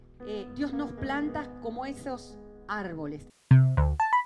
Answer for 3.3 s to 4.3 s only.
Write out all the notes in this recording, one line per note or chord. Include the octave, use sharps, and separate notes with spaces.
C3
D2
A5
B5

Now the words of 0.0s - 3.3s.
eh, Dios nos planta como esos árboles.